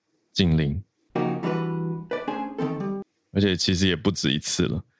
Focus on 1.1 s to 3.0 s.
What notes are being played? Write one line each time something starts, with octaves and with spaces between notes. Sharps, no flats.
C#3 F3 A#3 D#4 F#4 G4
E3 G3 D4 F#4 B4
B4 D5
A3 C#4 D4 G#4 C5 G#5
D#3 F3 C4 A4
G3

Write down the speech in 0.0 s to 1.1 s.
禁令，